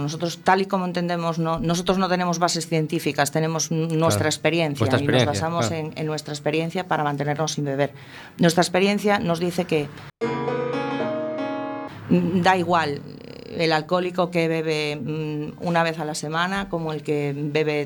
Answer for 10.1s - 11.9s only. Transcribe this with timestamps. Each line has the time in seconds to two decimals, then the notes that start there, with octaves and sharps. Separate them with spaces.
10.21 E2 C#3 E3 A#3
10.48 B3
10.73 C#4
10.91 C#4
11.00 A#2 D#4
11.38 C#4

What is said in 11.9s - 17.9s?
mm, da igual eh, el alcohólico que bebe mm, una vez a la semana como el que bebe